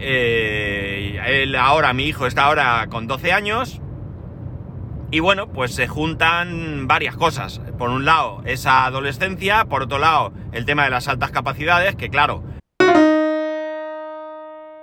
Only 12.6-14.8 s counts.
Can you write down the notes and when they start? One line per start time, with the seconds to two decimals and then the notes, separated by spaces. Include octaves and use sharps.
12.80 F#4
12.88 F4
12.95 D#4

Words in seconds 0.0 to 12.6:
Eh, él ahora, mi hijo está ahora con 12 años. Y bueno, pues se juntan varias cosas. Por un lado, esa adolescencia. Por otro lado, el tema de las altas capacidades, que claro,